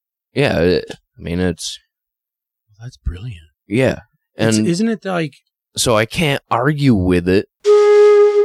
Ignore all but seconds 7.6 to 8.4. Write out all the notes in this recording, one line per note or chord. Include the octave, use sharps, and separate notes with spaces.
G#4